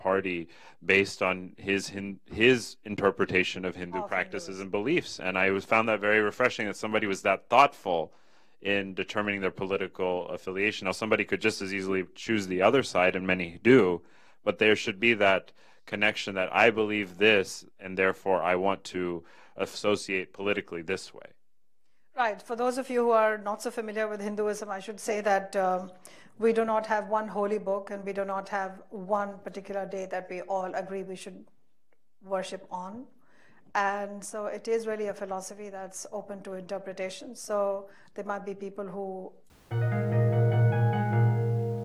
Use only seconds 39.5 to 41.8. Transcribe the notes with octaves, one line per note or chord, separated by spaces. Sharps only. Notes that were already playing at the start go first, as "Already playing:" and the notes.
A#2 F#5
D#5
G#3 F5
A#2 D#5
A#2 F#5
A#2 F#5
A#2 G#5
G#3 F#5
A#2 F5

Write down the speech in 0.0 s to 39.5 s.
Party based on his his interpretation of Hindu practices and beliefs. And I was found that very refreshing that somebody was that thoughtful in determining their political affiliation. Now, somebody could just as easily choose the other side, and many do, but there should be that connection that I believe this, and therefore I want to associate politically this way. Right. For those of you who are not so familiar with Hinduism, I should say that um, we do not have one holy book and we do not have one particular day that we all agree we should worship on. And so it is really a philosophy that's open to interpretation. So there might be people who